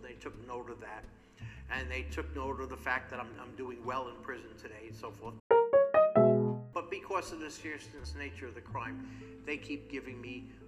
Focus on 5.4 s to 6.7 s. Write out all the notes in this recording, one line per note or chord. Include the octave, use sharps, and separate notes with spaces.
A#4
C#5
D#5
B2 G#3 E5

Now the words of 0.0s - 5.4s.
They took note of that. And they took note of the fact that I'm, I'm doing well in prison today and so forth.